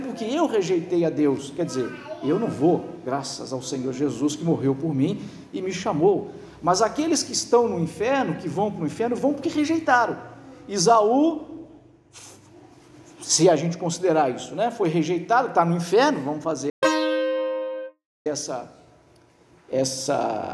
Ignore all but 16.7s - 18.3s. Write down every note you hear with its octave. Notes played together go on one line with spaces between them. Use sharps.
D#4 C5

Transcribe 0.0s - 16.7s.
porque eu rejeitei a Deus. Quer dizer, eu não vou, graças ao Senhor Jesus que morreu por mim e me chamou. Mas aqueles que estão no inferno, que vão para o inferno, vão porque rejeitaram. Isaú, se a gente considerar isso, né, foi rejeitado, está no inferno, vamos fazer